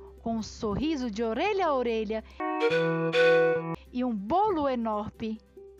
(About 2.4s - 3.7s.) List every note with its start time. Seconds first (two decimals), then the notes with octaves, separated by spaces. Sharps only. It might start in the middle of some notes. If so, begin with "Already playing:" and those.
Already playing: D#4 F#4
2.61 A#4
2.70 E3 B4
3.12 F#4 B4
3.56 E3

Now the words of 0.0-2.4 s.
com um sorriso de orelha a orelha